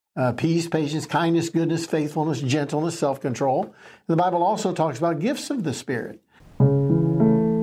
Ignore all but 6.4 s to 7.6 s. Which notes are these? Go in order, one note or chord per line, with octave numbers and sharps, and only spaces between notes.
C#3
E3
A3